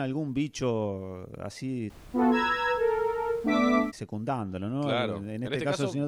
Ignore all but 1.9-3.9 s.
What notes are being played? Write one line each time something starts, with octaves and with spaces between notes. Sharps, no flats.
B3 F4 F#4 A4
B4 A#5 E6 G#6
A4 A#4
A3 B3 D4 E5 D6 B6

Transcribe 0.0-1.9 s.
algún bicho así